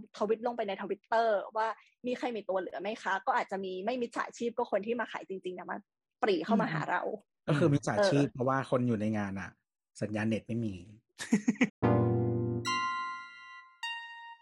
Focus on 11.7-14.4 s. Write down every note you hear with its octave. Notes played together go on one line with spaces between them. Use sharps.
F#2 A#2 G3 B3 D4 F4
C6 F6 B6
A#5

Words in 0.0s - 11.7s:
ทวิตลงไปในทวิตเตอร์ว่ามีใครมีตัวเหลือไหมคะ ก็อาจจะมีไม่มิจฉาชีพก็คนที่มาขายจริงๆนะมาปรีเข้ามาหาเราก็คือมิจฉาชีพเออเพราะว่าคนอยู่ในงานอะสัญญาณเน็ตไม่มี